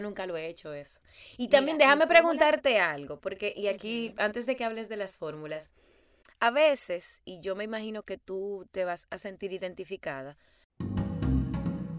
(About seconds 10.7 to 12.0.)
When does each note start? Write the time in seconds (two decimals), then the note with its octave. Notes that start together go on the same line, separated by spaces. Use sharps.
10.80 G1
10.97 E3 C#4
11.22 C2
11.37 D#3
11.54 C#4
11.66 E3